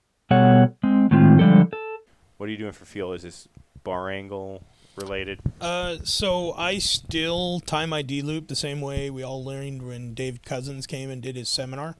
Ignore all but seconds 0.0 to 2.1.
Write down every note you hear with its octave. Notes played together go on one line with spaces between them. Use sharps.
B2 G3 B3 A4 C#5 F#5
G#3 C4
A2 D#3 G#3 C4 F4
D3 F3 G3 G#3 A4
A4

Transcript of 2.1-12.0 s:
What are you doing for feel? Is this bar angle related? Uh, so I still tie my D loop the same way we all learned when Dave Cousins came and did his seminar.